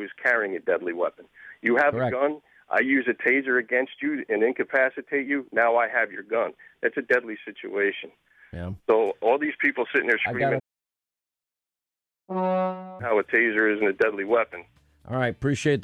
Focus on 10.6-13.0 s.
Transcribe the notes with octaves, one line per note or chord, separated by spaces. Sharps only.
F#3